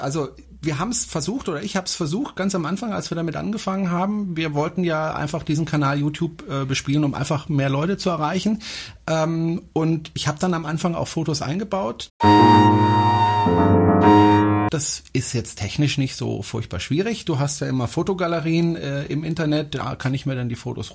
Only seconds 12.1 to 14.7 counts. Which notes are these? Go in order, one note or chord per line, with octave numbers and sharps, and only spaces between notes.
G#2 A#5
A#2
G#2
A#5
F2
G2
F2
G2
G#2 A#5